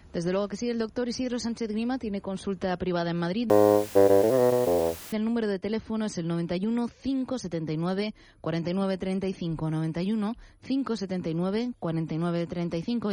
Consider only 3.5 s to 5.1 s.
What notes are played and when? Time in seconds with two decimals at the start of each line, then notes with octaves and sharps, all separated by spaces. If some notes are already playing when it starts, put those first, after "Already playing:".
Already playing: G#2
3.96 G2
4.09 G2
4.23 A2
4.31 C3
4.38 B2
4.52 B2
4.66 F2
4.79 E2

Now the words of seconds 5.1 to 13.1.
El número de teléfono es el 91 579 49 35 91 579 49 35.